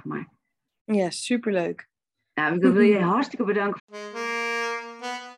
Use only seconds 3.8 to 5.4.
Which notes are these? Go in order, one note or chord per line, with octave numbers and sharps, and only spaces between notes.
G#3
A#3
B3